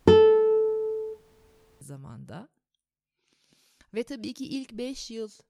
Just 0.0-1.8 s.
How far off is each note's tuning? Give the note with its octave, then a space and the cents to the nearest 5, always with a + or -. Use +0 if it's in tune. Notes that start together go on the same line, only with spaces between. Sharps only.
A4 -10